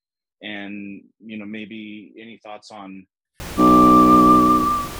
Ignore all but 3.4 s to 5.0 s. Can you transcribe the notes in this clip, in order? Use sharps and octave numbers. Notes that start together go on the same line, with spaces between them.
B1 D6